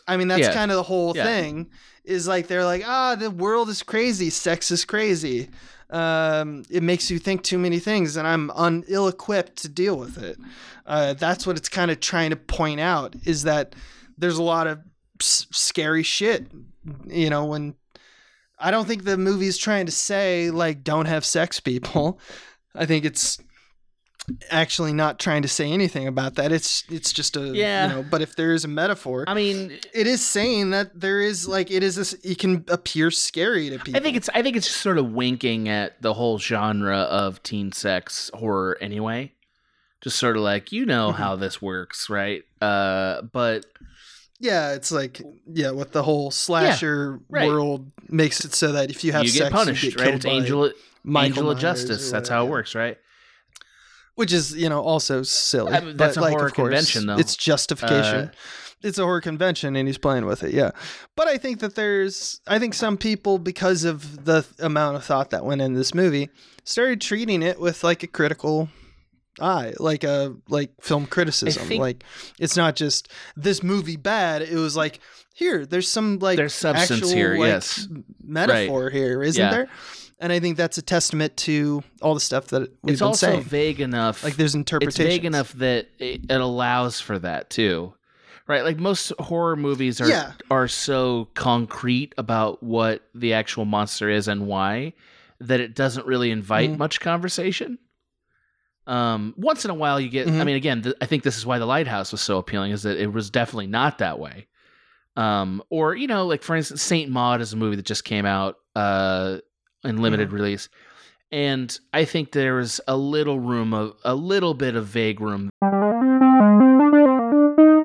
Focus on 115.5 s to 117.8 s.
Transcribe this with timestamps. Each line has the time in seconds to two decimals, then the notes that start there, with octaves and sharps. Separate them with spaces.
115.62 G3
115.72 G3
115.82 G#3
115.91 A#3
116.01 C4
116.21 C4
116.40 G#3
116.60 C4
116.79 D4
116.93 D4
117.06 C4
117.19 A#3
117.32 D4
117.58 D#4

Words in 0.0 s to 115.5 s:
I mean, that's Yeah. kind of the whole Yeah. thing. Is like they're like, ah, the world is crazy, sex is crazy. Um, it makes you think too many things, and I'm un- ill-equipped to deal with it. Uh, that's what it's kind of trying to point out is that there's a lot of s- scary shit. You know, when I don't think the movie's trying to say like don't have sex, people. I think it's actually not trying to say anything about that. It's it's just a Yeah. You know, but if there is a metaphor, I mean, it is saying that there is like it is this. It can appear scary to people. I think it's I think it's just sort of winking at the whole genre of teen sex horror anyway. Just sort of like you know how this works, right? Uh, but yeah, it's like yeah, with the whole slasher right. world makes it so that if you have you sex, get punished, you get right? It's angel Michael angel of justice. That's how it whatever. works, right? Which is you know also silly. I mean, that's but, a like, horror of course, convention, though. It's justification. Uh, it's a horror convention, and he's playing with it. Yeah, but I think that there's, I think some people, because of the th- amount of thought that went in this movie, started treating it with like a critical eye, like a like film criticism. think- like it's not just this movie bad. It was like here, there's some like There's substance actual, here, like, yes. metaphor here, isn't Yeah. there? And I think that's a testament to all the stuff that we've it's been also saying. vague enough. Like there's interpretation. it's vague enough that it, it allows for that too, right? Like most horror movies are Yeah. are so concrete about what the actual monster is and why that it doesn't really invite Mhm. much conversation. Um, once in a while, you get. I Mhm. mean, again, th- I think this is why the Lighthouse was so appealing, is that it was definitely not that way. Um, or you know, like for instance, Saint Maud is a movie that just came out uh, in limited release, and I think there was a little room of a little bit of vague room